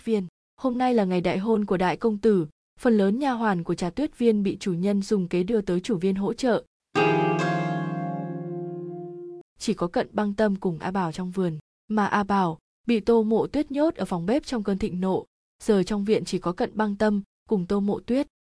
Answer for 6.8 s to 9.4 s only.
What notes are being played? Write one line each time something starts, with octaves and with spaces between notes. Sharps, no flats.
B2 D#3 F3 G#3 E4 G4 G#4
G3 C#4 C5 C#5 F5
F4